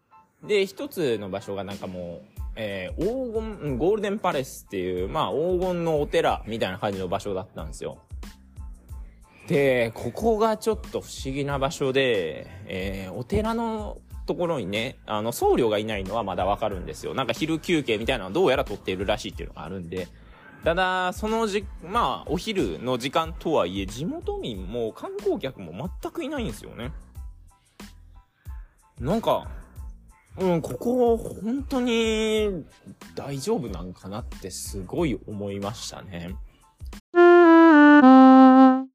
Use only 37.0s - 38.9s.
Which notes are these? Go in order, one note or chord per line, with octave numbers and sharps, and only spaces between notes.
F4
E4
D4
C4